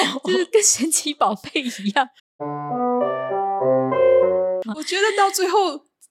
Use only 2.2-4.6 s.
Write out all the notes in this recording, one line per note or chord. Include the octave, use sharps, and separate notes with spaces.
D3
B3
C3 D5
G3
C3
F#2 C5
F#3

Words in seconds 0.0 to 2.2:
就是跟神奇宝贝一样。